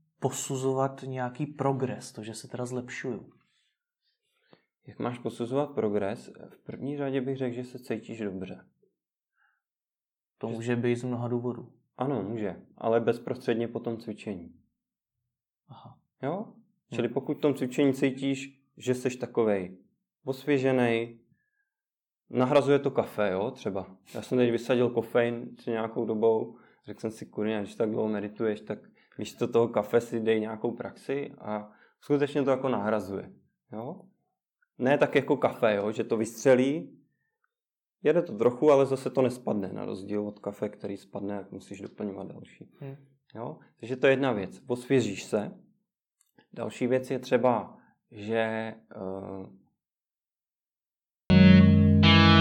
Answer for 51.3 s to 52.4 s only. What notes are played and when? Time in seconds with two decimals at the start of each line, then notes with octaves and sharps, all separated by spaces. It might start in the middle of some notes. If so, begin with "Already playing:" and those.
Already playing: F#2 D#3 F#3 G#3
52.03 E3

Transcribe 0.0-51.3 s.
posuzovat nějaký progres, to, že se teda zlepšuju? jak máš posuzovat progres, v první řadě bych řekl, že se cítíš dobře. To může být z mnoha důvodů. Ano, může, ale bezprostředně po tom cvičení. Aha. Jo? Čili pokud v tom cvičení cítíš, že jsi takovej osvěžený, nahrazuje to kafe, jo, třeba. Já jsem teď vysadil kofein před nějakou dobou, řekl jsem si, kurně, když tak dlouho medituješ, tak místo toho kafe si dej nějakou praxi a skutečně to jako nahrazuje, jo. Ne tak jako kafe, jo, že to vystřelí, jede to trochu, ale zase to nespadne, na rozdíl od kafe, který spadne, jak musíš doplňovat další. Hmm. Jo? Takže to je jedna věc. Osvěžíš se. Další věc je třeba, že uh,